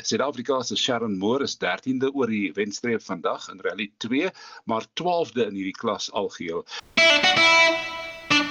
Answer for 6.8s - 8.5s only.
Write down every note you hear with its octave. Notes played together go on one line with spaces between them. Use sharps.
E4
D4
F#4
E4
D4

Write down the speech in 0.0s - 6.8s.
Suid-Afrika se Sharon Moore is 13de oor die wenstreep vandag in Rally 2, maar 12de in hierdie klas algeheel.